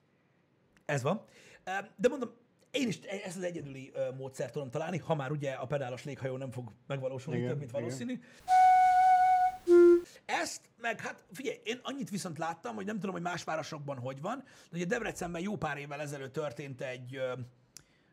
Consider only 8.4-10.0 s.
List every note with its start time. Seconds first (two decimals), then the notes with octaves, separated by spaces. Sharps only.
8.49 F#5
9.67 F4